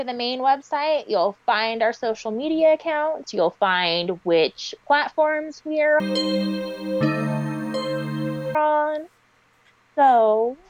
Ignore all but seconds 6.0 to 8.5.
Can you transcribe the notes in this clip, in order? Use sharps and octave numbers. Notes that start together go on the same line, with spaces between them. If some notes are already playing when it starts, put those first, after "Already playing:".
Already playing: G3 D#4 C5
C5
D3 A3 D#4
C5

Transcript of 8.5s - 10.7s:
on. So,